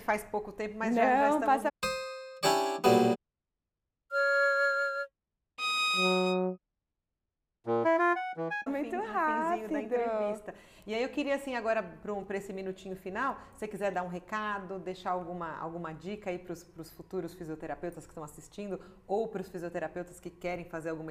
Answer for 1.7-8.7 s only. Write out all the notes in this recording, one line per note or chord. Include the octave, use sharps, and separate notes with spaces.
C5 D#6
C#4 D4 E4 G4 C#5 D5
B1 A#2 F#3 G3 B3
C#5 F6
D#6
F#3
A#2
E4
F4
F#5
E3
G#5